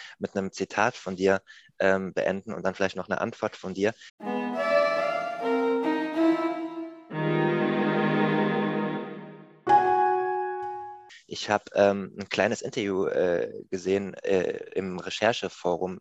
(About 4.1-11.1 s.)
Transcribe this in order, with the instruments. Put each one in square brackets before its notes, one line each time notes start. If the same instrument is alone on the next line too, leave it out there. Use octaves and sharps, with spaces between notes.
[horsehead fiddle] G#3 B3
D5 E5
F5
C4 A#4
D#4
E4 F4
[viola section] D#3 G3 G#3 B3 F4
[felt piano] F#4 G#5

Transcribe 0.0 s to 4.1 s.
mit einem Zitat von dir ähm, beenden und dann vielleicht noch eine Antwort von dir.